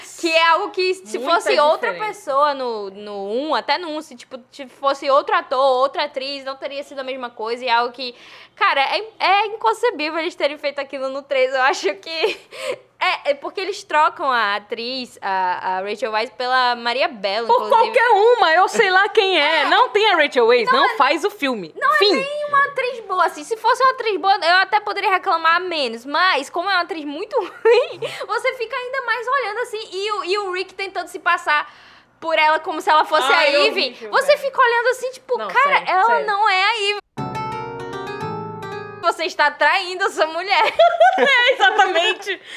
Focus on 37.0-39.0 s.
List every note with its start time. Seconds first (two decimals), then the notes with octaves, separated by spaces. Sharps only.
37.17 C#2 B2 F#3 B3 A4
37.35 A4
37.52 A#4
37.80 F#4
37.93 G4
38.07 G#4
38.20 A2 E3 G#3 A4
38.62 G4
38.72 G#4